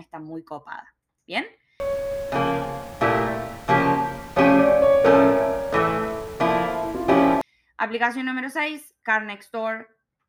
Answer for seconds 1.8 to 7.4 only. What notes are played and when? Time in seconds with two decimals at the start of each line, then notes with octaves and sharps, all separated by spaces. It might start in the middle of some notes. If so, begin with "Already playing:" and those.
Already playing: C#5
2.32 C#3 F3 A#3
3.01 A#2 A3 E4 G4 A#4
3.68 C#3 F3 A#3 C#4 G4
4.36 F3 A3 C#4 G4 C#5
4.59 D5
4.82 C#5
5.04 A2 F3 A3 C#4 A#4
5.72 A2 E3 A3 A4
6.40 F3 A#3 E4
6.83 E4
6.95 F4
7.08 F3 A#3 C#4 E4 G4